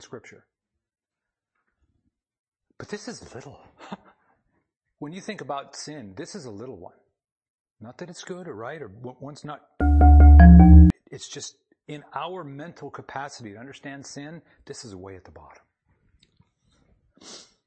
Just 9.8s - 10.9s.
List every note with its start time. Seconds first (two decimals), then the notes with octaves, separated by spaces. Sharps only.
9.81 D2
10.00 D2
10.20 D2
10.40 F3
10.60 D#2